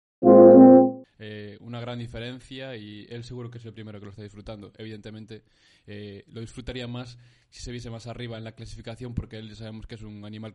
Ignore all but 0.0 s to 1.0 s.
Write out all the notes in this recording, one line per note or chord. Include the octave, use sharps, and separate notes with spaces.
A#2 G#3 C4 F4
C4